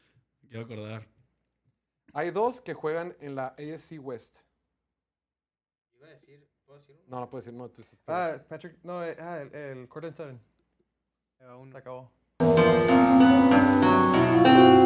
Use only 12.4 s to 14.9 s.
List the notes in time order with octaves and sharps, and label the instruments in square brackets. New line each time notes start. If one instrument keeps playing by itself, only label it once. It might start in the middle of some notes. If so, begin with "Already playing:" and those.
Already playing: [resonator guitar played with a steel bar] E2 [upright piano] A#3 B3
[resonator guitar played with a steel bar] F3
[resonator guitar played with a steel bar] A#2 [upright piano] C4
[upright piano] C4
[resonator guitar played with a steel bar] B3
[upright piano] C#4
[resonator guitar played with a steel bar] G2 [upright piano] D4
[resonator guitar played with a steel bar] F#3
[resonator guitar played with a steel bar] B2 [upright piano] E4
[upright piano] F4
[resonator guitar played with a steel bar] C4
[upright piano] F#4